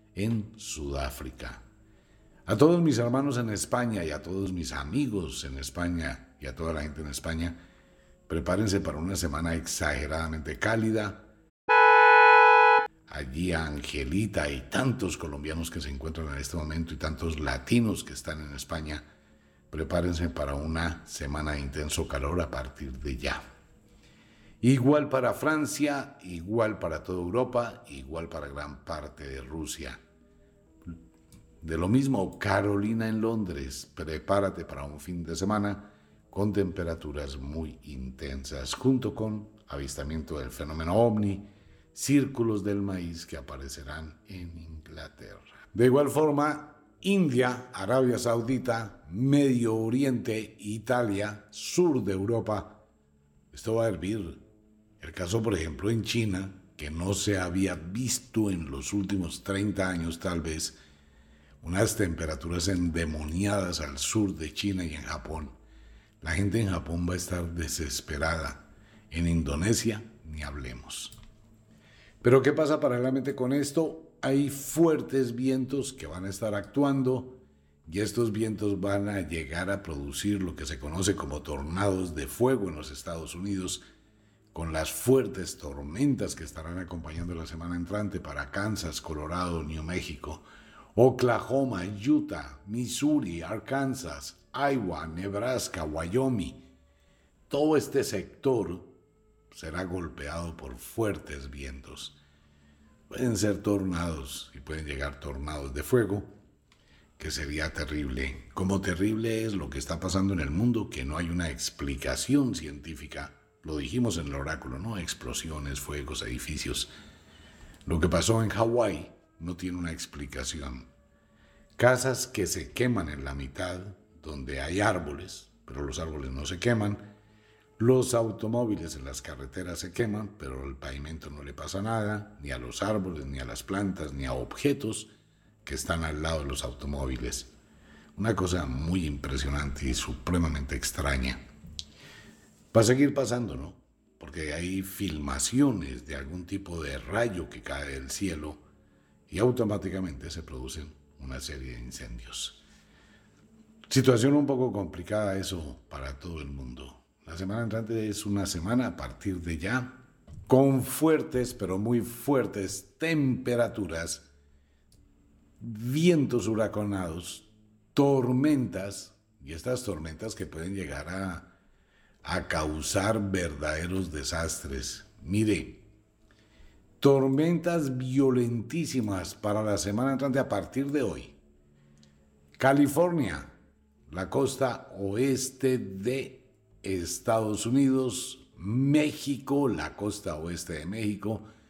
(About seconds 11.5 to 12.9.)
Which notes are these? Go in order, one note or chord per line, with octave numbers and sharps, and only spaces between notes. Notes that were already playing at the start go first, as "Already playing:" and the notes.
A4 B4 G#5